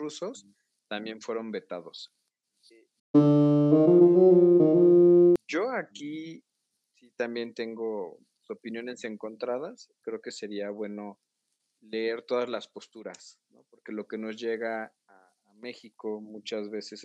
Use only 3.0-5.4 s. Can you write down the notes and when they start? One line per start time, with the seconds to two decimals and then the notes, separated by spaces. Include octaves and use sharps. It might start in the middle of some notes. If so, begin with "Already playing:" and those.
3.14 D3
3.72 D#3
3.87 F3
4.01 F3
4.15 F#3
4.30 F3
4.59 D#3
4.74 F3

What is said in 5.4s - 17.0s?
yo aquí sí también tengo opiniones encontradas, creo que sería bueno leer todas las posturas, porque lo que nos llega a, México muchas veces